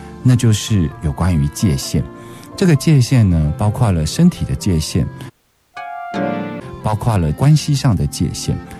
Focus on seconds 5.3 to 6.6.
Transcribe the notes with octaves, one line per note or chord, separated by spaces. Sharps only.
F5 F#5 G#5 D6
A2 D3 F3 G3 G#3 A#3 D4